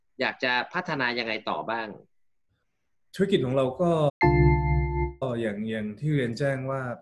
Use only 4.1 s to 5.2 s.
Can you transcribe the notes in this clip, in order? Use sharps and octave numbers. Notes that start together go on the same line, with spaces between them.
C2 D3 F4 A5 C7